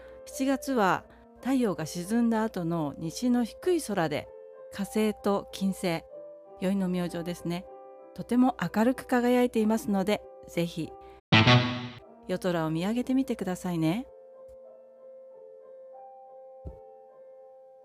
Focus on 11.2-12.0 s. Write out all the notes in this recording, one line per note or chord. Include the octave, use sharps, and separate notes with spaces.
A2
B2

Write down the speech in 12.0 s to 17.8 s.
夜空を見上げてみてくださいね。